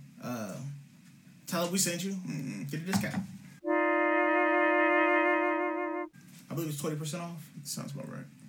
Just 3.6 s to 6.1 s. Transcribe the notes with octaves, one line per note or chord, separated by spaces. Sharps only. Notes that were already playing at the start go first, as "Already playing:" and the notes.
D#4 F4 D5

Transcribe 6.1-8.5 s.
I believe it's twenty percent off. Sounds about right.